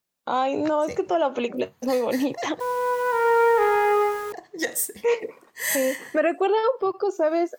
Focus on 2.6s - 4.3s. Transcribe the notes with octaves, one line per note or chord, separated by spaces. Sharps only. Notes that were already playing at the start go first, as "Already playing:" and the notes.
Already playing: B4
A#4
G#4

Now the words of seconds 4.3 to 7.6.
ya sé. Me recuerda un poco, ¿sabes?